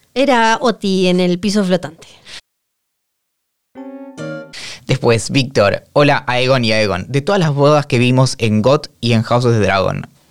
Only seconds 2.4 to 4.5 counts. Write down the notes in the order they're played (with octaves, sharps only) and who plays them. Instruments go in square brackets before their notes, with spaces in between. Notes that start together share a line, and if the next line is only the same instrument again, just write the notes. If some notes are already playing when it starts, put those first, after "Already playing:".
[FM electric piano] C4 G4 A5 [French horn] C#4
[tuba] D#3 [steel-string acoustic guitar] A#3 D5 F5 [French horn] C#5